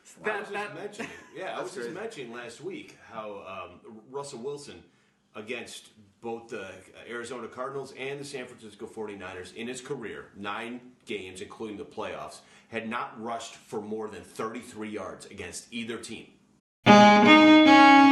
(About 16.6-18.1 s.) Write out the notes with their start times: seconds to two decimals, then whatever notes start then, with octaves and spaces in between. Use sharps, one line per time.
16.85 G#3
17.25 D#4
17.65 C#4